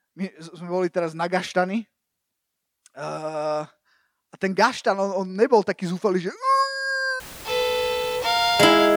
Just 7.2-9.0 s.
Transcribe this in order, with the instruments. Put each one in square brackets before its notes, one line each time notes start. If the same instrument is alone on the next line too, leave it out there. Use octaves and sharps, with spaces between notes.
[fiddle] A4 B4
A#4 F5
[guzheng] G#3 E4